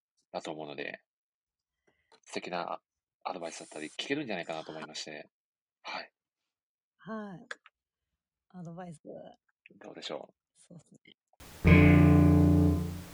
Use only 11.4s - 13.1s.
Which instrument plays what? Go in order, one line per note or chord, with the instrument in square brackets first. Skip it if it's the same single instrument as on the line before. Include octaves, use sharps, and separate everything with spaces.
[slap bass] F2 D3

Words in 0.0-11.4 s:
だと思うので、素敵なアドバイスだったり聞けるんじゃないかなと思いまして、はい。はい。アドバイス。どうでしょそうですね。